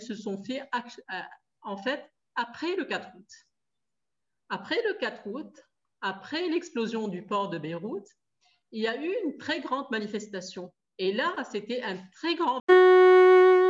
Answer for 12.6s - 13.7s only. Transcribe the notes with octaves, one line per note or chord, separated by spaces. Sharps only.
F#4